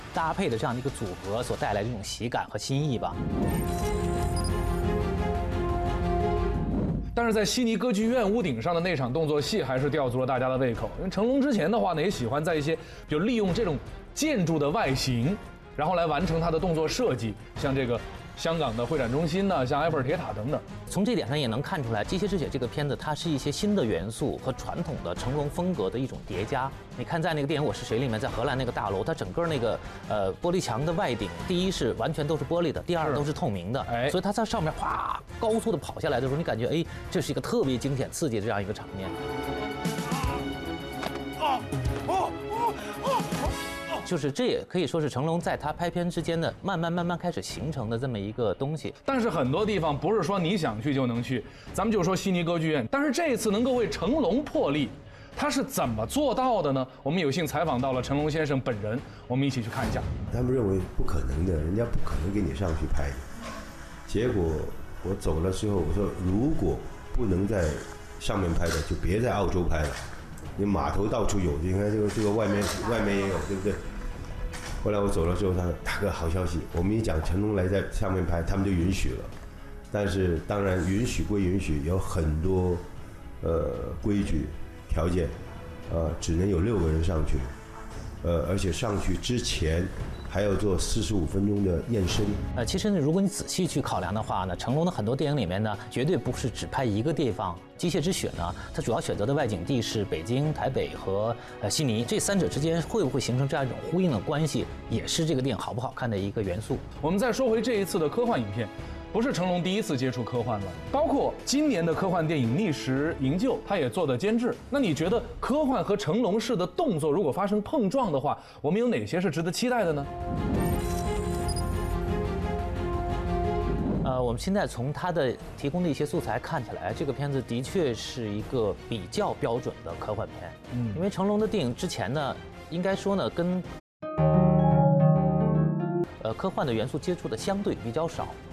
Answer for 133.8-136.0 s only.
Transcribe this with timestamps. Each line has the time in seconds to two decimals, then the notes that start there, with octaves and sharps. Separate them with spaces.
134.02 D#4
134.18 D#2
134.34 F#3
134.59 G#5
134.71 C#3
135.00 D#3
135.15 D#2
135.40 A3
135.55 E4
135.80 F4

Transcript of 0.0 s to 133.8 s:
搭配的这样的一个组合所带来的这种喜感和新意吧。但是在悉尼歌剧院屋顶上的那场动作戏还是吊足了大家的胃口，因为成龙之前的话呢，也喜欢在一些就利用这种建筑的外形，然后来完成他的动作设计，像这个。香港的会展中心呢，像埃菲尔铁塔等等，从这点上也能看出来，《机械之血》这个片子，它是一些新的元素和传统的成龙风格的一种叠加。你看，在那个电影《我是谁》里面，在荷兰那个大楼，它整个那个呃玻璃墙的外顶，第一是完全都是玻璃的，第二都是透明的，哎，所以它在上面哗高速的跑下来的时候，你感觉哎，这是一个特别惊险刺激的这样一个场面。就是这也可以说是成龙在他拍片之间的慢慢慢慢开始形成的这么一个东西。但是很多地方不是说你想去就能去，咱们就说悉尼歌剧院。但是这一次能够为成龙破例，他是怎么做到的呢？我们有幸采访到了成龙先生本人，我们一起去看一下。他们认为不可能的，人家不可能给你上去拍。结果我走了之后，我说如果不能在上面拍的，就别在澳洲拍了。你码头到处有，你看这个这个外面外面也有，对不对？后来我走了之后，他说：“大哥，好消息！我们一讲成龙来在上面拍，他们就允许了。但是当然允许归允许，有很多呃规矩条件，呃，只能有六个人上去，呃，而且上去之前。”还要做四十五分钟的验身。呃，其实呢，如果你仔细去考量的话呢，成龙的很多电影里面呢，绝对不是只拍一个地方。《机械之血》呢，它主要选择的外景地是北京、台北和呃悉尼，这三者之间会不会形成这样一种呼应的关系，也是这个电影好不好看的一个元素。我们再说回这一次的科幻影片。不是成龙第一次接触科幻了，包括今年的科幻电影《逆时营救》，他也做的监制。那你觉得科幻和成龙式的动作如果发生碰撞的话，我们有哪些是值得期待的呢？呃，我们现在从他的提供的一些素材看起来，这个片子的确是一个比较标准的科幻片。嗯，因为成龙的电影之前呢，应该说呢，跟